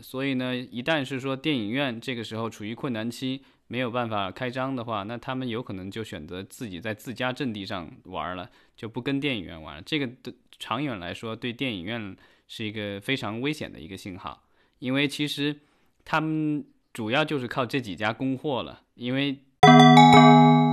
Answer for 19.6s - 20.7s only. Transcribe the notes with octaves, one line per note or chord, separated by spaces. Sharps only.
D#3 B3 F#5
F#5
G#5
D#3 B3 G#5